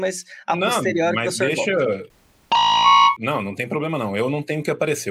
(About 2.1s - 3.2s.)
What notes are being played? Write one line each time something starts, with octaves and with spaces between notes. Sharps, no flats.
A#5 B5
C#6